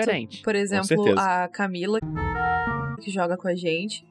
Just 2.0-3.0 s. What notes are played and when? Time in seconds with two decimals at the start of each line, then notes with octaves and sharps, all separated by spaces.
2.02 D#3
2.16 B1 E2 A4 A#5
2.34 A#4 F#5
2.67 C#3 A#3 D6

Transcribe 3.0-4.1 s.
que joga com a gente,